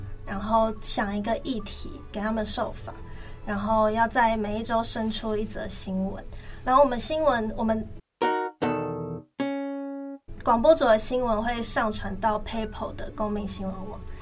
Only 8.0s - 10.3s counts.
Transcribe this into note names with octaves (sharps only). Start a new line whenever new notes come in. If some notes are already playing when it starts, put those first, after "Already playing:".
D#4 F#4 A#4
E2 B2 D#3 A4
C#4